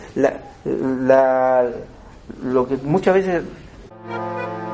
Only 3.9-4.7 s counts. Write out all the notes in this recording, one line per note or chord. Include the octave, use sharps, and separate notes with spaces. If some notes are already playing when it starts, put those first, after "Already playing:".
Already playing: A2 F3
A#4
B4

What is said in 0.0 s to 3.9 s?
La, lo que muchas veces